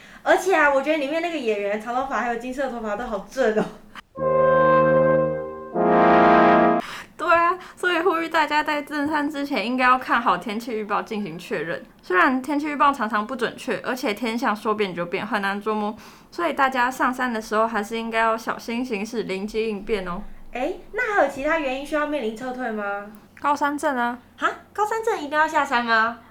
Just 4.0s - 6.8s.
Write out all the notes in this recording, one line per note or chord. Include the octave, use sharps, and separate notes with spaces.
D#2 C5
F3 G#3 A#3 C4 E4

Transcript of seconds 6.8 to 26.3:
对啊，所以呼吁大家在登山之前应该要看好天气预报进行确认。虽然天气预报常常不准确，而且天象说变就变，很难捉摸，所以大家上山的时候还是应该要小心行事，灵机应变哦。哎，那还有其他原因需要面临撤退吗？高山症啊？哈，高山症一定要下山吗？